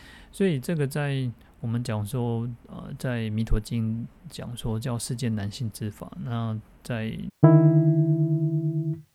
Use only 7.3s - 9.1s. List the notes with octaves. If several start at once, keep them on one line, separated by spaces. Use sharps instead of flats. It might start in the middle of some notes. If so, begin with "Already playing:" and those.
D3 D#3 E4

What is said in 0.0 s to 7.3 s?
所以这个在。我们讲说，呃，在《弥陀经》讲说叫世间难信之法。那在